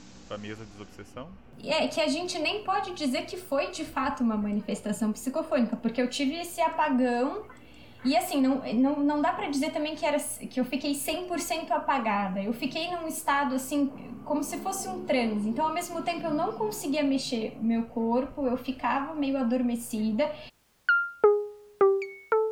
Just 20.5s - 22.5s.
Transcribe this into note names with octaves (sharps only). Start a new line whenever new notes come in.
F6
G#4
G4
C#7
A4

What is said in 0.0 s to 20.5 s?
a mesa de desobsessão? É, que a gente nem pode dizer que foi de fato uma manifestação psicofônica, porque eu tive esse apagão e assim, não, não, não dá para dizer também que, era, que eu fiquei 100% apagada. Eu fiquei num estado assim, como se fosse um transe. Então, ao mesmo tempo, eu não conseguia mexer meu corpo, eu ficava meio adormecida,